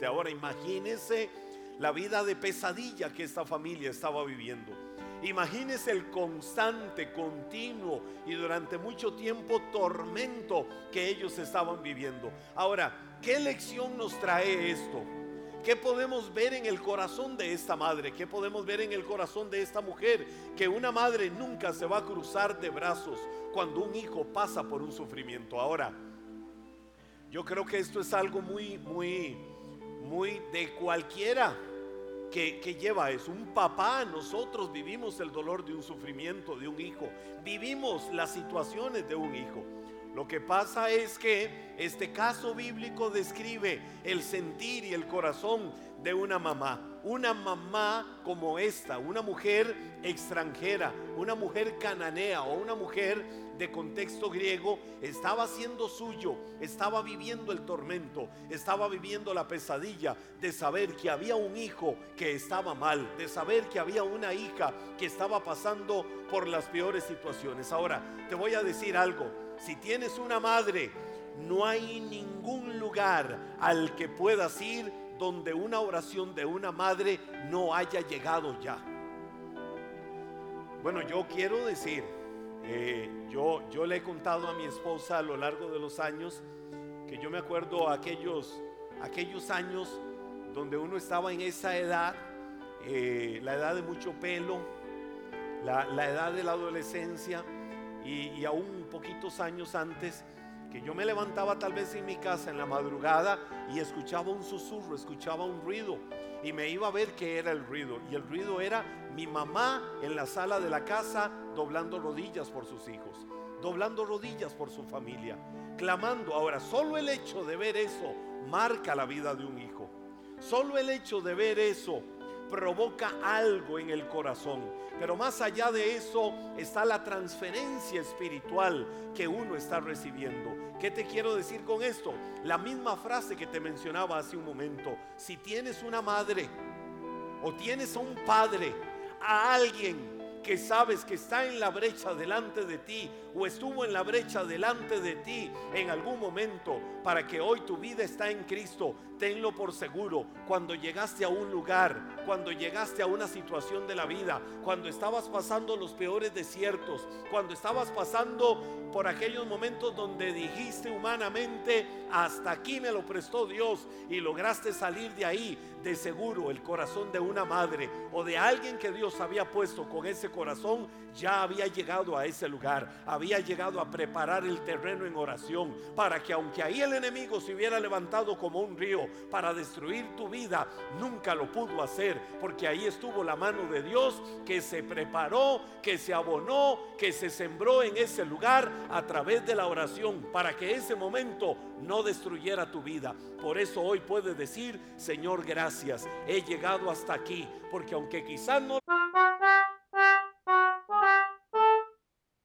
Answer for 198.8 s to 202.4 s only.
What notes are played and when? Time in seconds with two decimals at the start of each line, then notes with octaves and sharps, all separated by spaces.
198.89 F4
199.15 F#4
199.42 G4
199.96 G4
200.48 F#4
200.90 G#4
201.02 G4
201.54 A4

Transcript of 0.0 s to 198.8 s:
Ahora, imagínese la vida de pesadilla que esta familia estaba viviendo. Imagínese el constante, continuo y durante mucho tiempo tormento que ellos estaban viviendo. Ahora, ¿qué lección nos trae esto? ¿Qué podemos ver en el corazón de esta madre? ¿Qué podemos ver en el corazón de esta mujer? Que una madre nunca se va a cruzar de brazos cuando un hijo pasa por un sufrimiento. Ahora, yo creo que esto es algo muy, muy, muy de cualquiera que, que, lleva eso. Un papá, nosotros vivimos el dolor de un sufrimiento de un hijo. Vivimos las situaciones de un hijo. Lo que pasa es que este caso bíblico describe el sentir y el corazón de una mamá. Una mamá como esta, una mujer extranjera, una mujer cananea o una mujer de contexto griego, estaba haciendo suyo, estaba viviendo el tormento, estaba viviendo la pesadilla de saber que había un hijo que estaba mal, de saber que había una hija que estaba pasando por las peores situaciones. Ahora, te voy a decir algo si tienes una madre, no hay ningún lugar al que puedas ir donde una oración de una madre no haya llegado ya. Bueno, yo quiero decir, eh, yo, yo le he contado a mi esposa a lo largo de los años que yo me acuerdo aquellos, aquellos años donde uno estaba en esa edad, eh, la edad de mucho pelo, la, la edad de la adolescencia y, aún poquitos años antes, que yo me levantaba tal vez en mi casa en la madrugada y escuchaba un susurro, escuchaba un ruido y me iba a ver qué era el ruido. Y el ruido era mi mamá en la sala de la casa doblando rodillas por sus hijos, doblando rodillas por su familia, clamando. Ahora, solo el hecho de ver eso marca la vida de un hijo. Solo el hecho de ver eso provoca algo en el corazón. Pero más allá de eso está la transferencia espiritual que uno está recibiendo. ¿Qué te quiero decir con esto? La misma frase que te mencionaba hace un momento. Si tienes una madre o tienes a un padre, a alguien que sabes que está en la brecha delante de ti o estuvo en la brecha delante de ti en algún momento para que hoy tu vida está en Cristo, tenlo por seguro. Cuando llegaste a un lugar, cuando llegaste a una situación de la vida, cuando estabas pasando los peores desiertos, cuando estabas pasando por aquellos momentos donde dijiste humanamente, hasta aquí me lo prestó Dios y lograste salir de ahí, de seguro el corazón de una madre o de alguien que Dios había puesto con ese corazón, ya había llegado a ese lugar, había llegado a preparar el terreno en oración para que aunque ahí el enemigo se hubiera levantado como un río para destruir tu vida, nunca lo pudo hacer, porque ahí estuvo la mano de Dios que se preparó, que se abonó, que se sembró en ese lugar a través de la oración para que ese momento no destruyera tu vida. Por eso hoy puedes decir, Señor, gracias, he llegado hasta aquí, porque aunque quizás no